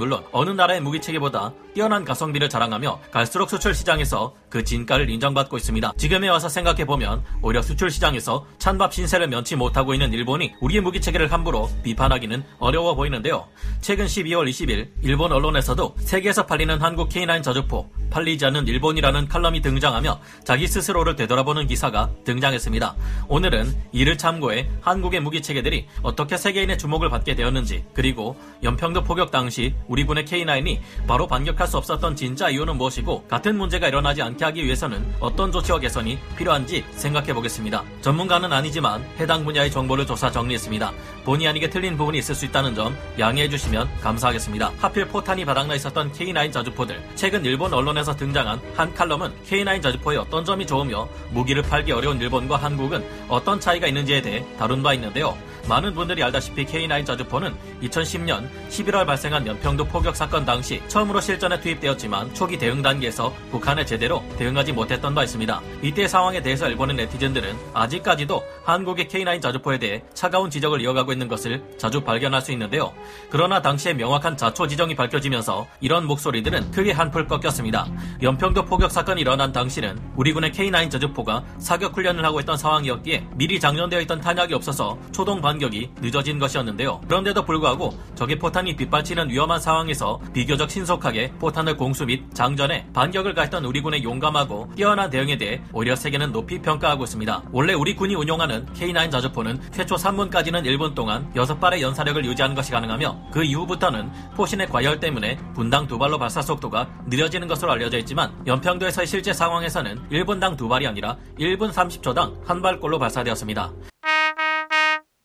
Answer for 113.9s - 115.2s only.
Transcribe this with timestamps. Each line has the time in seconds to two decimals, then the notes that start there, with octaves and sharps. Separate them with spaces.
114.05 D#4
114.38 D#4
114.71 D#4